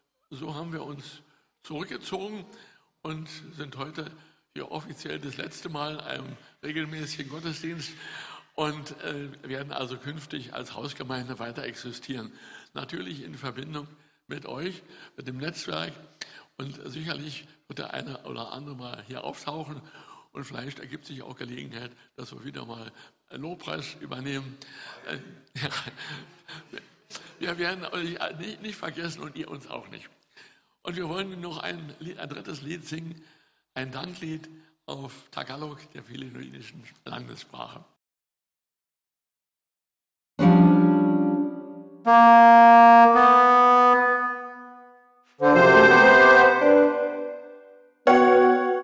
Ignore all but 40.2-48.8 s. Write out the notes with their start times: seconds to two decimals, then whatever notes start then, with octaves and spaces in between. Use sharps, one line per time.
40.39 F3 G3 C#4 D4
42.06 A#3
43.15 B3
45.41 D3 C5
45.54 F#2 C3 F3 C5
45.74 A3
45.90 B3 F#5
46.61 D4 B4
48.07 B3 F#4 B4 C#5 F#5 G5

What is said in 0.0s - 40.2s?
so haben wir uns zurückgezogen und sind heute hier offiziell das letzte Mal einem regelmäßigen Gottesdienst und äh, werden also künftig als Hausgemeinde weiter existieren. Natürlich in Verbindung mit euch, mit dem Netzwerk und sicherlich wird der eine oder andere mal hier auftauchen und vielleicht ergibt sich auch Gelegenheit, dass wir wieder mal einen Lobpreis übernehmen. Äh, wir werden euch nicht vergessen und ihr uns auch nicht. Und wir wollen noch ein, ein drittes Lied singen, ein Danklied auf Tagalog, der philippinischen Landessprache.